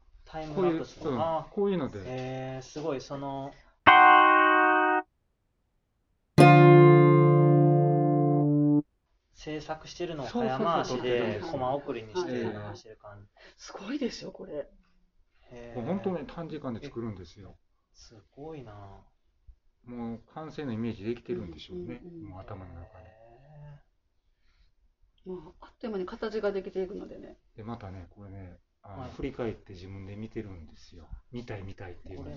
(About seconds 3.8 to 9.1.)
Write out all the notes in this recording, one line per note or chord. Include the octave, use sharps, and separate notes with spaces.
D#4 F#4 F#5 G5 C6
D3 F3 F4